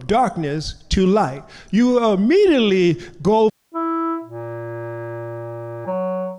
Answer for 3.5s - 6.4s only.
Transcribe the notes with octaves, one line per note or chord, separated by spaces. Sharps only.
E4
A#2
F#3